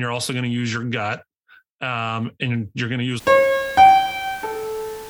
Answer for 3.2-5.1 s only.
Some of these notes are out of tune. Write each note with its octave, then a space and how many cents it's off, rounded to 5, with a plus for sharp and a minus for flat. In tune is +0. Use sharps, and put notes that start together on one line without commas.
C#5 -40
G5 -25
A4 -10